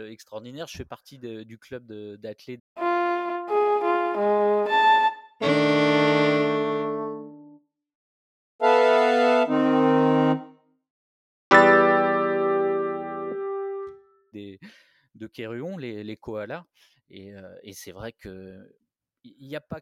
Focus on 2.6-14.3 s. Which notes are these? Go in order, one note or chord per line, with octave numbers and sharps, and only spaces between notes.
F4
G#4
F4
G#3
A5
D#3 A3 D4
B3 A4 B4 E5 F5 A5
D#3 C4 D#4
E2 G3 G4 B4 E6 A6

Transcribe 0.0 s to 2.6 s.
extraordinaire. Je fais partie du club d'athlètes